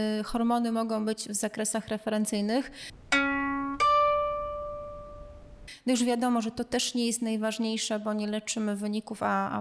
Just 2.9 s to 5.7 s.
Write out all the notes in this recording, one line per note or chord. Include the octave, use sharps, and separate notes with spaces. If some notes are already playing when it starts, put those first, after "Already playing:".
C#4
D5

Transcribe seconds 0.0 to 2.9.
hormony mogą być w zakresach referencyjnych.